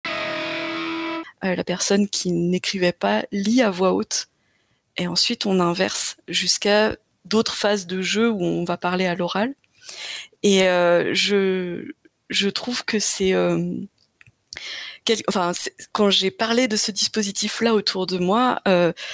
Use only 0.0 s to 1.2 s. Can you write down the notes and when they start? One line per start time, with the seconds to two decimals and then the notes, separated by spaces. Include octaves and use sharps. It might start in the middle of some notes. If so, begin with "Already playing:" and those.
0.06 E4 D#5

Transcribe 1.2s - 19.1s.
euh, la personne qui n'écrivait pas lit à voix haute. Et ensuite, on inverse jusqu'à d'autres phases de jeu où on va parler à l'oral. Et euh, je, je trouve que c'est euh, enfin, quand j'ai parlé de ce dispositif-là autour de moi, euh,